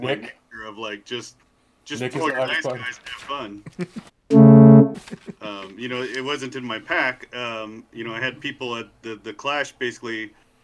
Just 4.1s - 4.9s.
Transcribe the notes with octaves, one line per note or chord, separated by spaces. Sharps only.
C#3 A3